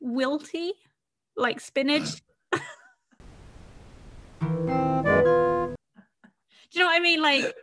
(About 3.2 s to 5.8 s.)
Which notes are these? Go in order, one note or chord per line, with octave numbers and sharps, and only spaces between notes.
D#3 E3
D#1 C4 C7 E7
F#2 G#3 B3 B4 D5
F4 F6 G#6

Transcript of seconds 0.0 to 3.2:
wilty, like spinach?